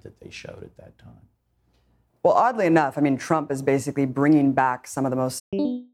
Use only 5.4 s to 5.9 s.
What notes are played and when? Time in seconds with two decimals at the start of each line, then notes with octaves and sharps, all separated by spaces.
5.53 G3
5.59 D4
5.65 B3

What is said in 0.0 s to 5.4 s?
that they showed at that time. Well, oddly enough, I mean, Trump is basically bringing back some of the most